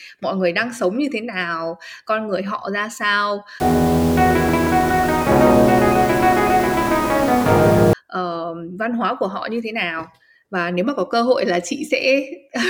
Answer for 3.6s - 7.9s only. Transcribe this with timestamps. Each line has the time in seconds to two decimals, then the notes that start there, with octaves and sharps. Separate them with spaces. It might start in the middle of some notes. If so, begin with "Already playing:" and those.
Already playing: E2 D#3 F#4
4.17 F#4
4.35 E4
4.53 E4
4.72 F#4
4.90 F#4
5.08 D#4
5.27 C#2 B2 C#4
5.41 D#4
5.68 F#4
5.82 G#4
5.95 F#4
6.09 E4
6.22 F#4
6.37 G#4
6.50 F#4
6.63 E4
6.77 E4
6.91 D#4
7.10 C#4
7.28 B3
7.46 A#1 G#2 D#3 A#3